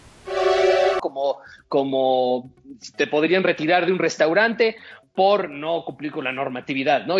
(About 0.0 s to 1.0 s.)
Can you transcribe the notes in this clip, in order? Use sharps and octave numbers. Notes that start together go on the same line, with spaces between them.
F#4 G4 C#5 D5 E5 F#5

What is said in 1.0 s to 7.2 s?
Como, como te podrían retirar de un restaurante por no cumplir con la normatividad, ¿no?